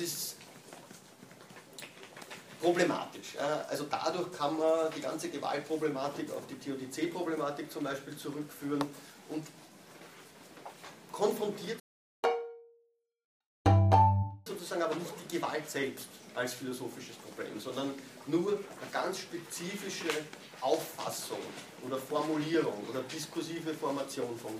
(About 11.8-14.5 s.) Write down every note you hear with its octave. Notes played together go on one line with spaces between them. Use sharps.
A#4 F#5
G2 E3 E4 G5
D4 G5 A5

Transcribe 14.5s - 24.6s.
sozusagen aber nicht die Gewalt selbst als philosophisches Problem, sondern nur eine ganz spezifische Auffassung oder Formulierung oder diskursive Formation von